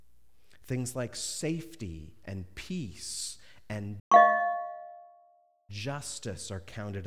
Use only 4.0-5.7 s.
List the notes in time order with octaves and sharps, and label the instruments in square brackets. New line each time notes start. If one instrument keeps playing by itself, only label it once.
[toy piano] D#5 F5 C#6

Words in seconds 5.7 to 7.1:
justice are counted